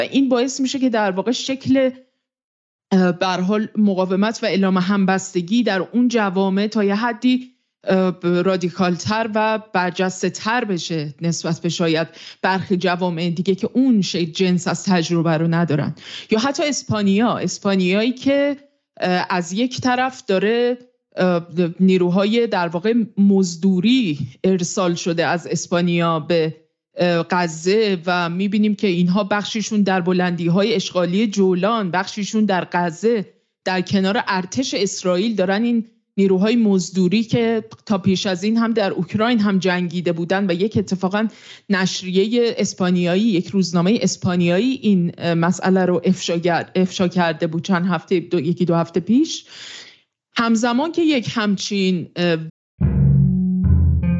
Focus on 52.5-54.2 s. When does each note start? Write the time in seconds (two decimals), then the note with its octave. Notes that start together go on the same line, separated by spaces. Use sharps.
52.81 C#2 C#3 F#3
53.63 E2 C3
54.03 F3